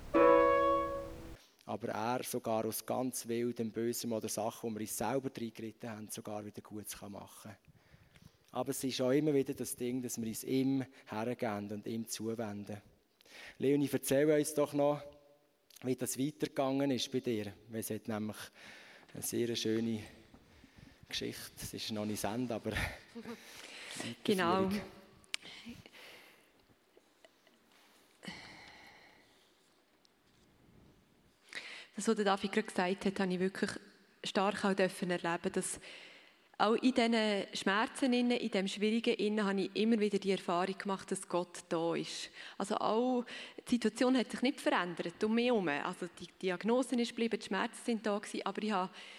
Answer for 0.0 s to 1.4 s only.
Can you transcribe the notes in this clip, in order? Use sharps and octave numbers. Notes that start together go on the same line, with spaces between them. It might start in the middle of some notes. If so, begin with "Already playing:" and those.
E4 A4 B4 C#5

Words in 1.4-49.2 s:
Aber er sogar aus ganz wildem Bösem oder Sachen, wo wir uns selber reingeritten haben, sogar wieder Gutes machen kann. Aber es ist auch immer wieder das Ding, dass wir uns ihm hergeben und ihm zuwenden. Leonie, erzähl uns doch noch, wie das weitergegangen ist bei dir. Es hat nämlich eine sehr schöne Geschichte. Es ist noch nicht Ende, aber. genau. Das, was David gerade gesagt hat, habe ich wirklich stark auch erleben dass auch in diesen Schmerzen, in diesem Schwierigen, innen, habe ich immer wieder die Erfahrung gemacht, dass Gott da ist. Also auch die Situation hat sich nicht verändert, um mich herum. Also die Diagnose ist geblieben, die Schmerzen sind da gewesen, aber ich habe